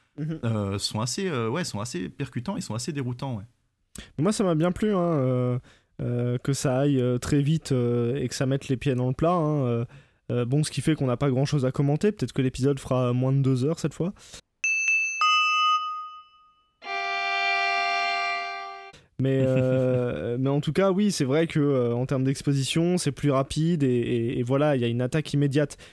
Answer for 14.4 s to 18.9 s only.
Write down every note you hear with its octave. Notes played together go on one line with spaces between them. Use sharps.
E7
E7
D#6
G4 F5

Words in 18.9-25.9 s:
Mais, euh, mais en tout cas, oui, c'est vrai que euh, en termes d'exposition, c'est plus rapide et, et- et voilà, il y a une attaque immédiate.